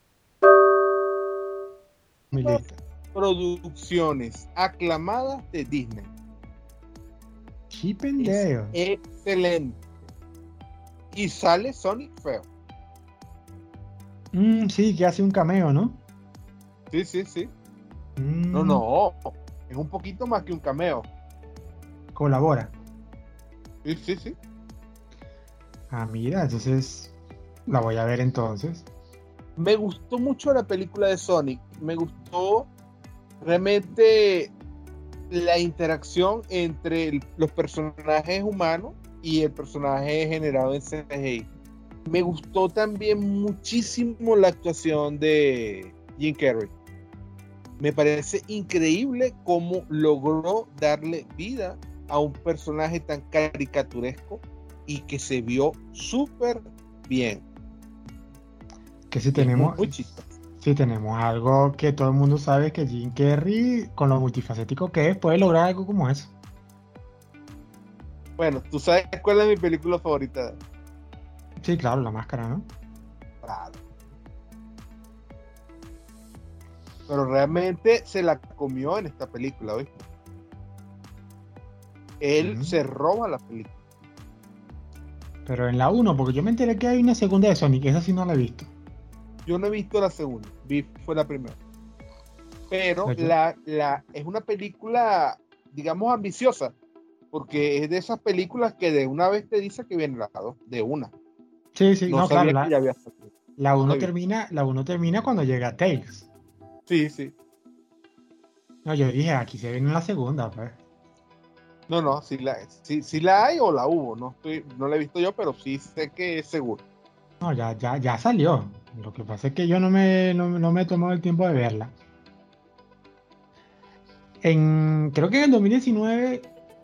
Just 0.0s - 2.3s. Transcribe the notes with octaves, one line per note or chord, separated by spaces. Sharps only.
G4 D5 E5 C#6 D#6 G6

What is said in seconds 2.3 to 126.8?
mi lista. Producciones aclamadas de Disney. Chip Dale. Excelente. Y sale Sonic feo. Mm, sí, que hace un cameo, ¿no? Sí, sí, sí. No, mm. no. Es un poquito más que un cameo. Colabora. Sí, sí, sí. Ah, mira, entonces la voy a ver entonces me gustó mucho la película de Sonic. Me gustó realmente la interacción entre los personajes humanos y el personaje generado en CGI. Me gustó también muchísimo la actuación de Jim Carrey. Me parece increíble cómo logró darle vida a un personaje tan caricaturesco y que se vio súper bien. Que si tenemos, si tenemos algo que todo el mundo sabe que Jim Carrey, con lo multifacético que es, puede lograr algo como eso. Bueno, ¿tú sabes cuál es mi película favorita? Sí, claro, La Máscara, ¿no? Claro. Pero realmente se la comió en esta película, ¿viste? Él se roba la película. Pero en la 1, porque yo me enteré que hay una segunda de Sonic, esa sí no la he visto. Yo no he visto la segunda, vi, fue la primera. Pero la, la, es una película, digamos, ambiciosa, porque es de esas películas que de una vez te dice que viene la 2, de una. Sí, sí, no, claro. La, 1 termina, la uno termina cuando llega Tails. Sí, sí. No, yo dije, aquí se viene la segunda, pues. No, no, si la, si, la hay o la hubo, no estoy, no la he visto yo, pero sí sé que es seguro. No, ya, ya, ya salió. Lo que pasa es que yo no me, no, me he tomado el tiempo de verla. En, creo que en el 2019,